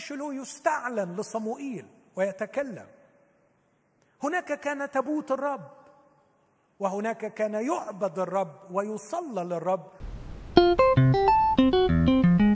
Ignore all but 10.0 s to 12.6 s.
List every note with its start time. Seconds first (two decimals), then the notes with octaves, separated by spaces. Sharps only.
10.57 F4
10.79 C5
10.97 C3
11.14 G4
11.28 A5
11.59 C4
11.73 F#4
11.89 E2
12.08 C4
12.24 F3
12.40 G#3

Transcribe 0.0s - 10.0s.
شيلو يستعلن لصموئيل ويتكلم. هناك كان تبوت الرب وهناك كان يعبد الرب ويصلى للرب.